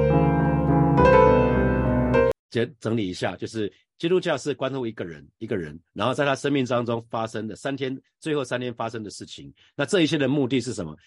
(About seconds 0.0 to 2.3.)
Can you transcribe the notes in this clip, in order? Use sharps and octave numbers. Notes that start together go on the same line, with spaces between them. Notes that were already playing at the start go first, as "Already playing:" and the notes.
Already playing: D2 A#4 C5
C#3 E3
D2
C#3 E3
C2 B4
C5
A4 B4
B2
C2
B2
A#4 C5